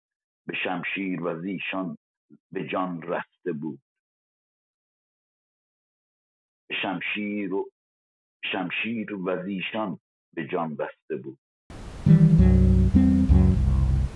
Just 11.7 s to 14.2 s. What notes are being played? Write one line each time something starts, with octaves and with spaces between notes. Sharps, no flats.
D#3 E3 G3
C2 G2 F#3
E2 G3 C4
C#2 F#2 F#3
F#1 C2